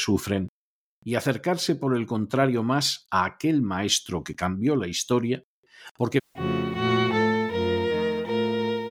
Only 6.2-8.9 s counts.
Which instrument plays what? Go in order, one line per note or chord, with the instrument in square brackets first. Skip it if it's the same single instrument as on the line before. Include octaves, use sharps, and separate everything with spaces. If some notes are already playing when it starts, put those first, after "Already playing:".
[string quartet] F2 C#3 F3 A3 F#4
A#2 F3 A3 F#4
A2 A3 A4
F#2 F3 A3 A#4
F2 D#3 A3
A2 F3 A3 A#4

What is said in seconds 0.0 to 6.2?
sufren, y acercarse por el contrario más a aquel maestro que cambió la historia, porque